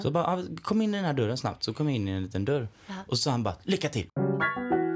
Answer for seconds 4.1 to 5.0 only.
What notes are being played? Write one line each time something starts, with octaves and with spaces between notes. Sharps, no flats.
C#3 F#3 G3
C#6 F6 G#6 A6 B6
B3
E3 F#4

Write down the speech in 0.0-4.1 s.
Så bara, "Ah, kom in i den här dörren snabbt. Så kom jag in i en liten dörr. Och så sa han bara, lycka till.